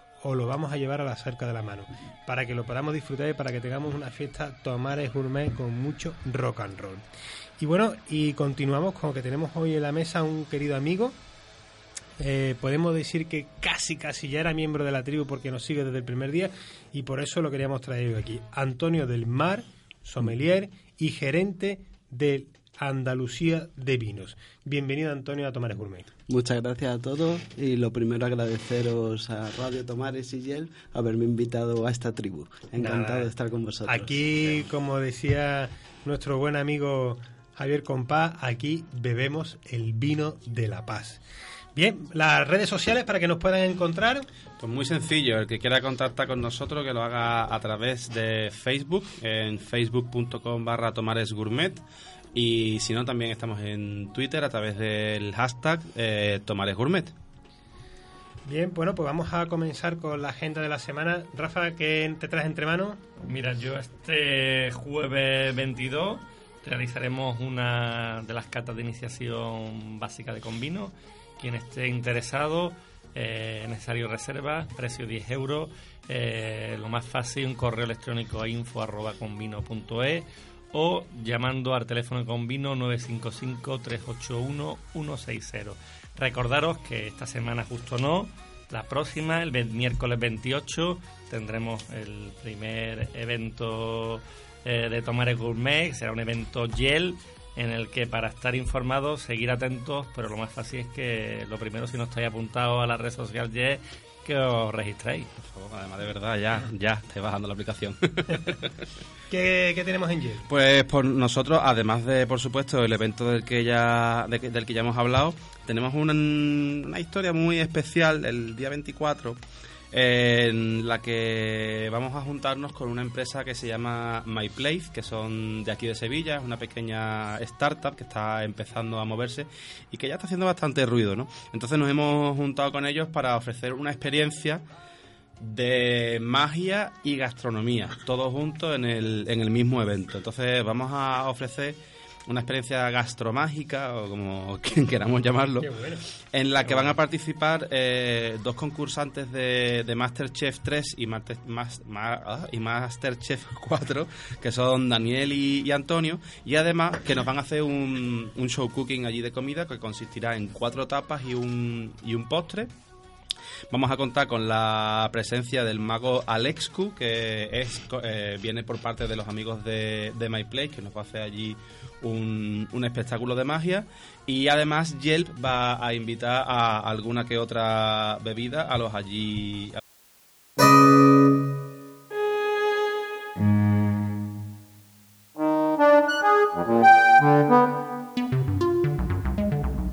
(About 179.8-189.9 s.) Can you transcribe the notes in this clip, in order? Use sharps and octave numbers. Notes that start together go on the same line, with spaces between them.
C#3 B4 D5 D#5
G#4
G#2
D#3
D4
F#6
G#4
F2
A#2
G5
D3
B3
B3
C3
G2
F4
D3
B1
F#2
C2
G#3
D3
C2
B1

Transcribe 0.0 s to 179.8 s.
os lo vamos a llevar a la cerca de la mano, para que lo podamos disfrutar y para que tengamos una fiesta Tomares Gourmet con mucho rock and roll. Y bueno, y continuamos con que tenemos hoy en la mesa un querido amigo, eh, podemos decir que casi, casi ya era miembro de la tribu porque nos sigue desde el primer día y por eso lo queríamos traer hoy aquí. Antonio del Mar, sommelier y gerente del Andalucía de Vinos. Bienvenido Antonio a Tomares Gourmet. Muchas gracias a todos y lo primero agradeceros a Radio Tomares y Yel haberme invitado a esta tribu. Encantado Nada. de estar con vosotros. Aquí, como decía nuestro buen amigo Javier Compá, aquí bebemos el vino de la paz. Bien, las redes sociales para que nos puedan encontrar. Pues muy sencillo, el que quiera contactar con nosotros que lo haga a través de Facebook, en facebook.com barra tomaresgourmet y si no también estamos en Twitter a través del hashtag eh, tomaresgourmet. Bien, bueno, pues vamos a comenzar con la agenda de la semana. Rafa, ¿qué te traes entre manos? Mira, yo este jueves 22 realizaremos una de las catas de iniciación básica de Convino. Quien esté interesado, eh, necesario reserva, precio 10 euros. eh, lo más fácil, un correo electrónico a info arroba convino.es o llamando al teléfono de Convino 955-381-160. Recordaros que esta semana justo no, la próxima, el miércoles 28, tendremos el primer evento eh, de Tomares Gourmet, será un evento Yel, en el que para estar informados, seguir atentos, pero lo más fácil es que lo primero, si no estáis apuntados a la red social Yel, que os registréis. Por favor, además de verdad, ya, ya, esté bajando la aplicación. ¿Qué, qué tenemos en Yale? Pues por nosotros, además de, por supuesto, el evento del que ya, de del que ya hemos hablado, tenemos una, una historia muy especial el día 24, en la que vamos a juntarnos con una empresa que se llama My Place, que son de aquí de Sevilla, es una pequeña startup que está empezando a moverse y que ya está haciendo bastante ruido, ¿no? Entonces nos hemos juntado con ellos para ofrecer una experiencia de magia y gastronomía, todos juntos en el, en el mismo evento. Entonces vamos a ofrecer una experiencia gastromágica, o como queramos llamarlo, en la que van a participar eh, dos concursantes de, de, Masterchef 3 y, Master, ah, y Masterchef 4, que son Daniel y, Antonio, y además que nos van a hacer un, un show cooking allí de comida que consistirá en cuatro tapas y un, y un postre Vamos a contar con la presencia del mago Alexcu, que es eh, viene por parte de los amigos de, de My Place, que nos va a hacer allí un, espectáculo de magia. Y además Yelp va a invitar a alguna que otra bebida a los allí, a